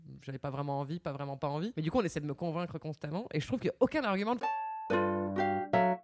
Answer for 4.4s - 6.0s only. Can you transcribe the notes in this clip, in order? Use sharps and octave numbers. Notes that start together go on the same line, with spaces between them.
C#5 A5
G2 F4 A4 B4
F#4 G4 F5
F#3 A4 E5 F5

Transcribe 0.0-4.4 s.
j'avais pas vraiment envie, pas vraiment pas envie. Mais du coup, on essaie de me convaincre constamment, et je trouve qu'aucun argument ne